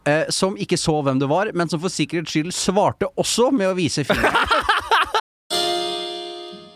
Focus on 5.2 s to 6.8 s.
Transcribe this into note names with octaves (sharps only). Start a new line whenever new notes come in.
D#4 F4 G#4 D5 D#5 C6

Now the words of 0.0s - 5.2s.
som ikke så hvem det var, men som for sikkerhets skyld svarte også med å vise fingeren.